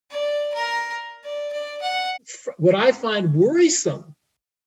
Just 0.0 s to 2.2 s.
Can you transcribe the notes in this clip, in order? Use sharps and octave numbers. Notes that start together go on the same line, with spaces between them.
D5
A#4
D5
D5
F#5